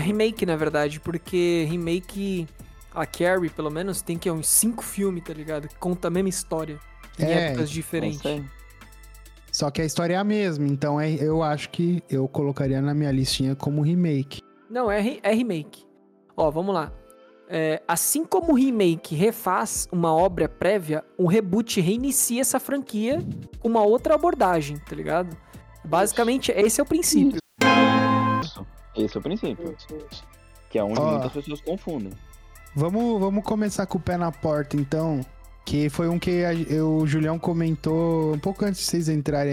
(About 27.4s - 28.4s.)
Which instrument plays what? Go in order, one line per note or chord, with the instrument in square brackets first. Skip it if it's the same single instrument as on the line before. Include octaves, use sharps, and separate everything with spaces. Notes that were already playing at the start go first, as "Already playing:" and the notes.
[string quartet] A2 [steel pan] C4 F5 G#5 [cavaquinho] C5